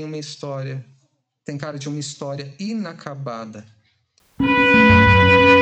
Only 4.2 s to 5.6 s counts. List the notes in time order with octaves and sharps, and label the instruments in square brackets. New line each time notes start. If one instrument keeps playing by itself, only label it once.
[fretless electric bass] C#4 [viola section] B4
[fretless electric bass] C#4
A3
F#2
F#2
C#4
C#4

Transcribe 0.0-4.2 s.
uma história, tem cara de uma história inacabada.